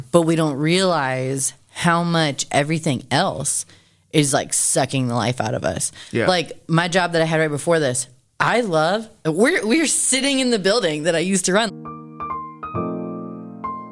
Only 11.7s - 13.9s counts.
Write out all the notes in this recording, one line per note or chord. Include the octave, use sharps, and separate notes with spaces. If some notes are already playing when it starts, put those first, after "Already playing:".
Already playing: D#3 A#3
D6
D6
C6
D#6
A#2 F3 A3 C4 D#4 D6
C6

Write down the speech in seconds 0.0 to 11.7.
but we don't realize how much everything else is like sucking the life out of us. Yeah. Like my job that I had right before this, I love. We're we're sitting in the building that I used to run.